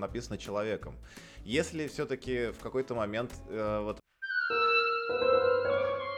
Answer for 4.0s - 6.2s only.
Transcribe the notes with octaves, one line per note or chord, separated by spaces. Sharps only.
G6
F#6
F6
A#4 E6
F6
B4 E6
C5
B4
F6
C#5
C5 C#6
D6
C#6
C6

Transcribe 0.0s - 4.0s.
написаны человеком. Если все-таки в какой-то момент э, вот